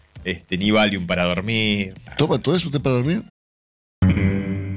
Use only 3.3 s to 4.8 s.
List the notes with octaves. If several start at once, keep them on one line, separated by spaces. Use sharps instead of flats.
F#2
D#3
G2